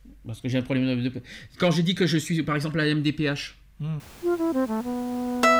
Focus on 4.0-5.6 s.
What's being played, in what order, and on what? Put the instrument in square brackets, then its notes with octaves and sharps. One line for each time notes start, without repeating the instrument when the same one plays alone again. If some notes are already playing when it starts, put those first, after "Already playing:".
[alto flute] F4
E4
C4
A3
B3
[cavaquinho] E5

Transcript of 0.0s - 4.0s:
parce que j'ai un problème de, quand j'ai dit que je suis par exemple à la MDPH, Mhm.